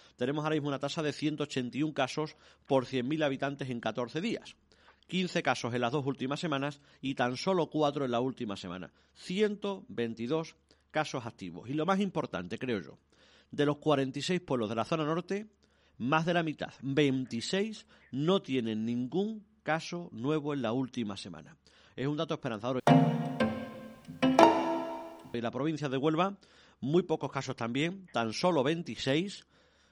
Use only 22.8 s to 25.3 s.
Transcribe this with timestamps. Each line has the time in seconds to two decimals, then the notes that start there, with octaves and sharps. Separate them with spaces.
22.87 D3 E3 A#3 C4
23.40 A2 C5
24.23 C4 E4
24.39 G#3 E4 A4 A#5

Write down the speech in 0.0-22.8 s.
Tenemos ahora mismo una tasa de 181 casos por 100.000 habitantes en 14 días 15 casos en las dos últimas semanas y tan solo 4 en la última semana. 122 casos activos. Y lo más importante, creo yo, de los 46 pueblos de la zona norte, más de la mitad, 26, no tienen ningún caso nuevo en la última semana. Es un dato esperanzador.